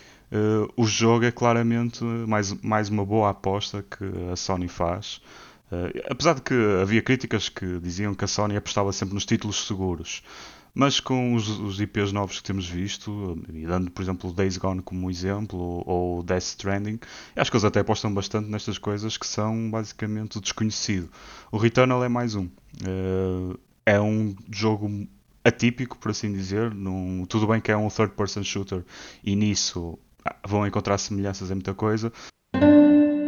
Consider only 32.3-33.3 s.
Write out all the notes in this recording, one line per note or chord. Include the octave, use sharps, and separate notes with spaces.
C4
D4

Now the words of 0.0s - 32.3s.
uh, o jogo é claramente mais, mais uma boa aposta que a Sony faz. Uh, apesar de que havia críticas que diziam que a Sony apostava sempre nos títulos seguros. Mas com os, os IPs novos que temos visto, e dando por exemplo Days Gone como exemplo, ou, Death Stranding, acho que eles até apostam bastante nestas coisas que são basicamente o desconhecido. O Returnal é mais um. Uh, é um jogo atípico, por assim dizer. Num, tudo bem que é um third-person shooter e nisso vão encontrar semelhanças em muita coisa,